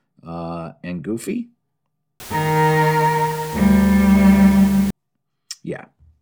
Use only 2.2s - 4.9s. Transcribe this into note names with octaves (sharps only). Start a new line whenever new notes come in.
D#3 A#4
D2 G3